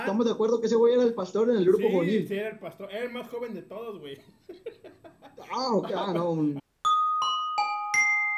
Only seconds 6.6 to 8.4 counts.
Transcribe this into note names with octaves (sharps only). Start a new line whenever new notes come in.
D#6
C6
G#5
C7